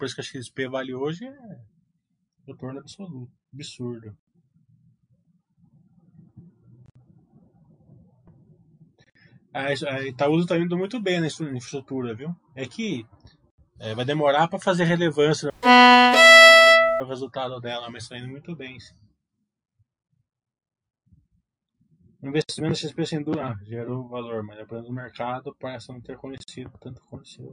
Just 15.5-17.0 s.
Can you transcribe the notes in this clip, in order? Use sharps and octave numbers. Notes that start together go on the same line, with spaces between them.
B3
E5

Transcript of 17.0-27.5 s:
no resultado dela, mas está indo muito bem. Sim. O investimento da XP sem dúvida ah, gerou valor, mas apenas o mercado parece não ter conhecido tanto conheceu.